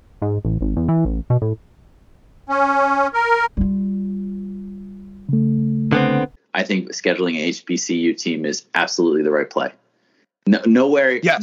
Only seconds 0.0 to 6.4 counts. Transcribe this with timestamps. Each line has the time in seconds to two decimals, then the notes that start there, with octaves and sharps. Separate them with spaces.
0.22 G#2
0.45 A1
0.61 G#1
0.77 E2
0.88 E3
1.05 A1
1.30 B2
1.42 A2
2.49 C#4
3.14 A#4
3.57 G3 F4
5.29 C#3 A3
5.92 D3 B3 C4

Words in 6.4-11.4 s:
I think scheduling an HBCU team is absolutely the right play. No, nowhere, yes.